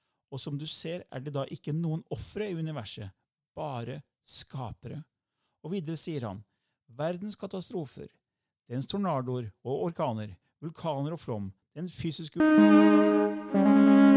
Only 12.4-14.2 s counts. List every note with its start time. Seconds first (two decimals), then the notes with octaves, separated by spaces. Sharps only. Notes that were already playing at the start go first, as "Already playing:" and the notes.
Already playing: D#4
12.58 G#3
13.54 G3 C#4
13.65 G#3
13.75 G#3
13.86 G#3